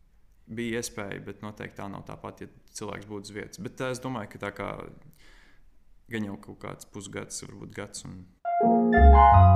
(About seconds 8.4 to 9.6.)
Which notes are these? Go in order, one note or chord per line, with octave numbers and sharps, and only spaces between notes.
F5
F3 A#3 G#4
C#2 G#4 F5 A6
F5 G#5 A#5 C6 F#6
F#2 F5 B5 D#6